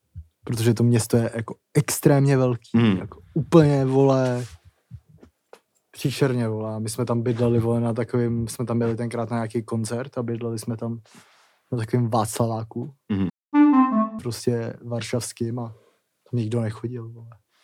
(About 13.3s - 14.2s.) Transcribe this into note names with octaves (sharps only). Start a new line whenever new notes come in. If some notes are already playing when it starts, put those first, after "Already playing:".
D4
C4
A3